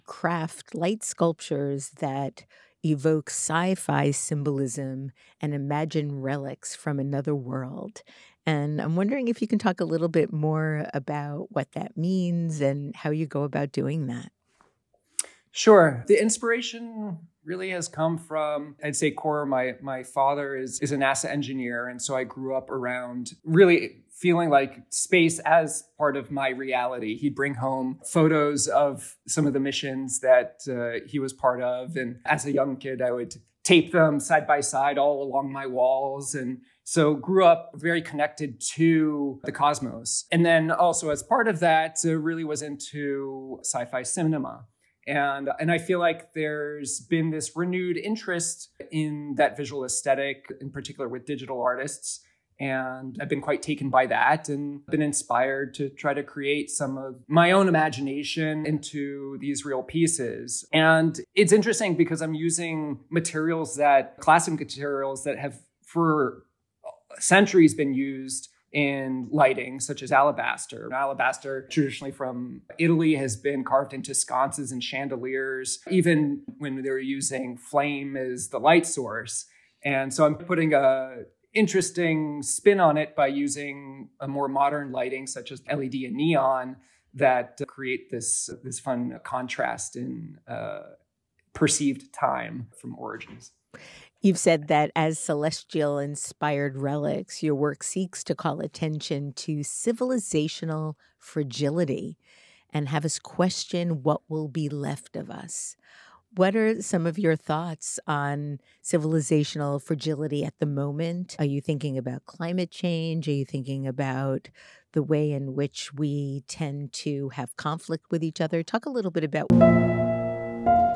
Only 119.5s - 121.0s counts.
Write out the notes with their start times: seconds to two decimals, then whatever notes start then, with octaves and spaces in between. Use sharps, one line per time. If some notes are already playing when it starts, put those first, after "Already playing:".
Already playing: A#2 F3
119.61 E5
120.66 F5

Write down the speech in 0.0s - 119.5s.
craft light sculptures that evoke sci fi symbolism and imagine relics from another world. And I'm wondering if you can talk a little bit more about what that means and how you go about doing that. Sure. The inspiration really has come from I'd say core my my father is is a NASA engineer and so I grew up around really feeling like space as part of my reality. He'd bring home photos of some of the missions that uh, he was part of and as a young kid I would tape them side by side all along my walls and so grew up very connected to the cosmos and then also as part of that uh, really was into sci-fi cinema and, and I feel like there's been this renewed interest in that visual aesthetic, in particular with digital artists. And I've been quite taken by that and been inspired to try to create some of my own imagination into these real pieces. And it's interesting because I'm using materials that, classic materials that have for centuries been used in lighting, such as alabaster. Alabaster, traditionally from Italy, has been carved into sconces and chandeliers, even when they were using flame as the light source. And so I'm putting a interesting spin on it by using a more modern lighting, such as LED and neon, that create this this fun contrast in uh, perceived time from origins. You've said that as celestial inspired relics, your work seeks to call attention to civilizational fragility and have us question what will be left of us. What are some of your thoughts on civilizational fragility at the moment? Are you thinking about climate change? Are you thinking about the way in which we tend to have conflict with each other? Talk a little bit about